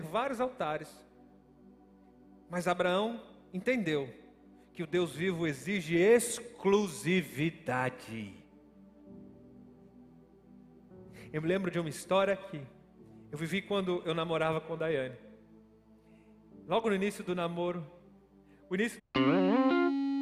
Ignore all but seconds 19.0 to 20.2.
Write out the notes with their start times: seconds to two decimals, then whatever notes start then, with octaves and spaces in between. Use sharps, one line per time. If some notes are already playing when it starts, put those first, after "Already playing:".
19.16 C3 C#4
19.35 G3
19.39 F#3
19.55 C4
19.71 F4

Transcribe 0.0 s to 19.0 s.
vários altares. Mas Abraão entendeu que o Deus vivo exige exclusividade. Eu me lembro de uma história que eu vivi quando eu namorava com Daiane. Logo no início do namoro, o início